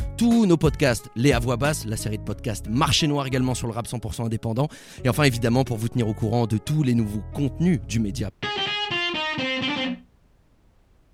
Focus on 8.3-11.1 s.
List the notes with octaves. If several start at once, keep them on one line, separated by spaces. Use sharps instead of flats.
G#4
G4
G#4
F4
D#4
C4
C4
D4
C4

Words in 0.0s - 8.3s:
tous nos podcasts, les à voix basse, série de podcasts Marché Noir également sur le rap 100% indépendant. Et enfin évidemment pour vous tenir au courant de tous les nouveaux contenus du média